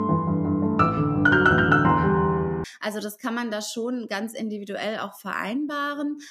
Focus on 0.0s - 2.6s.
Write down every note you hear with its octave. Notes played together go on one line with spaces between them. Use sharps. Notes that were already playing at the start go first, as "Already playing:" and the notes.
Already playing: G2 A3 C6
E3
G2
G2
A3
A1 D6 E6
D3
G2
F#6
F#3 F6 G6
E6 F#6
A1
F6 G6
D3 E6 F#6
E2 A#5 C6
G3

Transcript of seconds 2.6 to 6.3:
Also das kann man da schon ganz individuell auch vereinbaren.